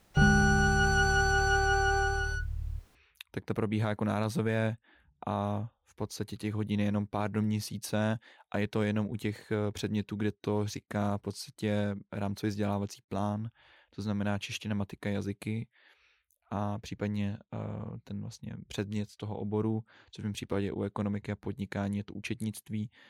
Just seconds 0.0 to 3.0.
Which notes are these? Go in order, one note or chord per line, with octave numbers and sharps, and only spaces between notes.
D1 G1 D3 G#3 G4 F#6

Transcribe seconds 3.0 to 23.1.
tak to probíhá jako nárazově a v podstatě těch hodin je jenom pár do měsíce a je to jenom u těch eh, předmětů, kde to říká v podstatě rámcový vzdělávací plán, to znamená čeština, matika, jazyky a případně uh, ten vlastně předmět z toho oboru, což v případě u ekonomiky a podnikání je to účetnictví,